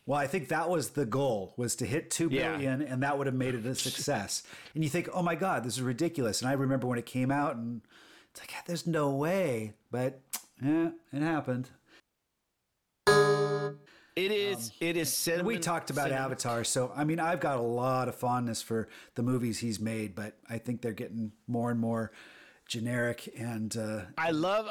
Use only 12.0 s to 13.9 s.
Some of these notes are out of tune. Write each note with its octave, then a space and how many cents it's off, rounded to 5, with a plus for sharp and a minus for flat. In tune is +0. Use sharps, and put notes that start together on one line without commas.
D3 +0 G#3 -35 G#4 +0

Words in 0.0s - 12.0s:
Well, I think that was the goal was to hit two billion, yeah. and that would have made it a success. and you think, oh my god, this is ridiculous. And I remember when it came out, and it's like, there's no way, but yeah, it happened.